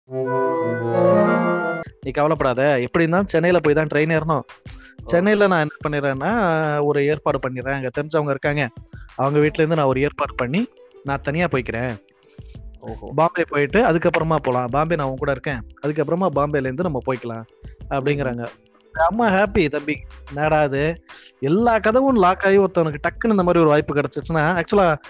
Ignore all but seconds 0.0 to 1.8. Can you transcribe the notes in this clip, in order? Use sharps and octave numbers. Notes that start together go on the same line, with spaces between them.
C3
C3 B4
E3
A#2
A#2
F3 C#5
C#5
G#3 D#5
A#3 F5
F3
E3